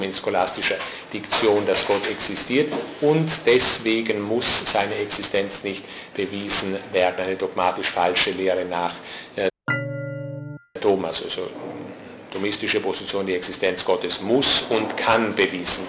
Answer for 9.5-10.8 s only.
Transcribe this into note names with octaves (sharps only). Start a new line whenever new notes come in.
B2 D3 C#5 F6 B6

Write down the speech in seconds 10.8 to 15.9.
Thomas. Also thomistische Position, die Existenz Gottes muss und kann bewiesen